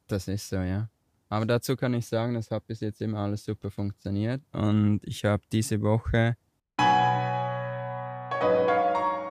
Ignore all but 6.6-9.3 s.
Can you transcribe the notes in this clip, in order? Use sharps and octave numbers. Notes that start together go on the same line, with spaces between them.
B2 F#3 B3 G#5 B5
C#5
G#2 F#3 C#4 B4 D#5
C#5 F5
A#5 C#6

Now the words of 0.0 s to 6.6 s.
Das ist so, ja. Aber dazu kann ich sagen, das hat bis jetzt immer alles super funktioniert und ich habe diese Woche